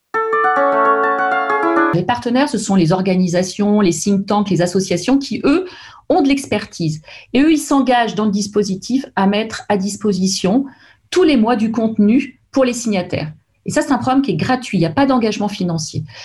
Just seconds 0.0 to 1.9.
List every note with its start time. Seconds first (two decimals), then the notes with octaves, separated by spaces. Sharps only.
0.14 A4
0.33 D5
0.44 F#5
0.56 C#4
0.72 A3
0.85 C#5
1.03 A5
1.18 F#5
1.31 F5
1.50 G#4
1.63 E4
1.76 D4